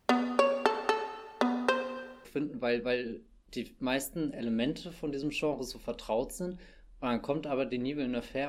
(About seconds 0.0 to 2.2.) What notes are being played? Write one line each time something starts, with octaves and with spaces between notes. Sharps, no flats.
B3
C#5
A4
A4
B3
C5